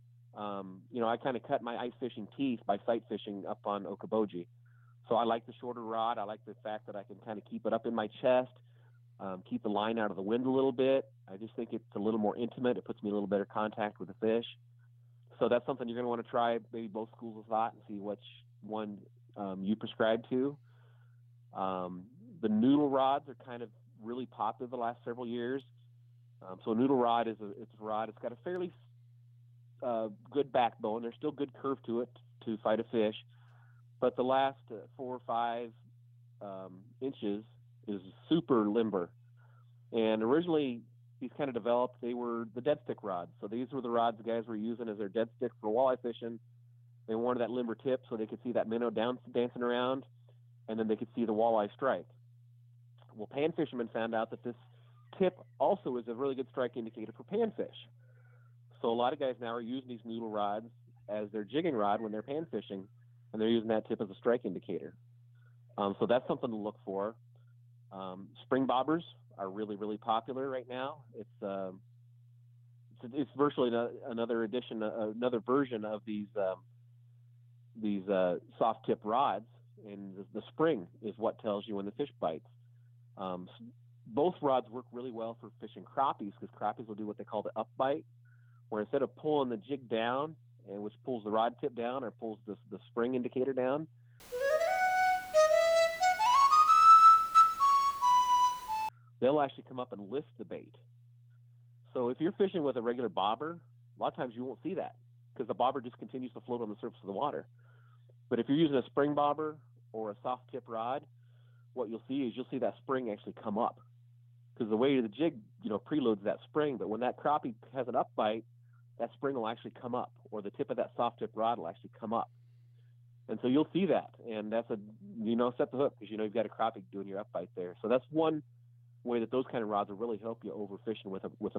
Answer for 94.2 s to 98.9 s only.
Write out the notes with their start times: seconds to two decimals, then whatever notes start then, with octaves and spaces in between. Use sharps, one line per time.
94.32 B4
94.41 C#5
94.50 D#5
94.59 E5
94.67 F#5
95.34 D#5
95.51 E5
96.01 F#5
96.19 A5
96.26 B5
96.35 C#6
96.51 D#6
96.68 E6
97.35 E6
97.60 C#6
98.02 B5
98.68 A5